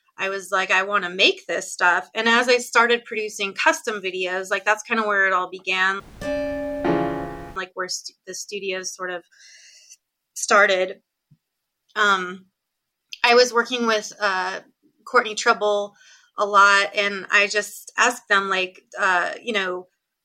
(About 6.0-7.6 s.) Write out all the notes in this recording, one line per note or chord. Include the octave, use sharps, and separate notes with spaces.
C#4 C5 D5
C#3 E3 F3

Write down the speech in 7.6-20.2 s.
like where st- the studios sort of started. Um, I was working with uh, Courtney Trouble a lot, and I just asked them, like, uh, you know,